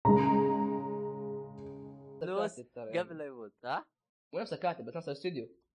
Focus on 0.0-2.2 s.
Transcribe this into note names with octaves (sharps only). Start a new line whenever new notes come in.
C#3 G#3 A#5